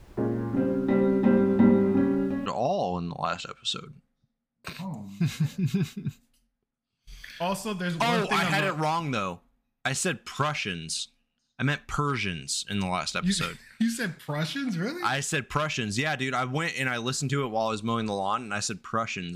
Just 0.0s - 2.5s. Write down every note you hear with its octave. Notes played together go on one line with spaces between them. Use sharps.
A#2 G#3 C#4
C#3 G3 C4
C#3 G3 C4
G#2 G3 C4
G#2 G3 C4
C#3 G3 C#4
C#4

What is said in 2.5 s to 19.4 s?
all in the last episode. Oh. also, there's one Oh, thing I had it wrong though. I said Prussians. I meant Persians in the last episode. You said Prussians, really? I said Prussians. Yeah, dude. I went and I listened to it while I was mowing the lawn, and I said Prussians.